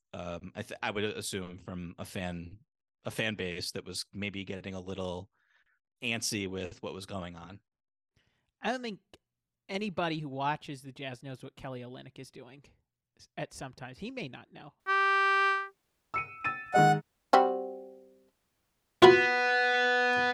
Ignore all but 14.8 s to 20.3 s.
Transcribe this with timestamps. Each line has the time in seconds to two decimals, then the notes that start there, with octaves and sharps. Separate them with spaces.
14.88 G4
16.14 E6 C#7 D#7
16.44 E6 A6 D#7
16.74 D#3 G#3 D#5 F#5
17.33 G3 C4 F#4
19.03 B3 F4 F#4 B5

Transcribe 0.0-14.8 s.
um, I th- I would assume from a fan a fan base that was maybe getting a little antsy with what was going on. I don't think anybody who watches the Jazz knows what Kelly Olynyk is doing. At sometimes he may not know.